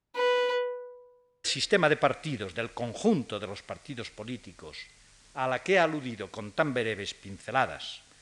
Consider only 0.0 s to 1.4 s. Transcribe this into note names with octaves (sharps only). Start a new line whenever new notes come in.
B4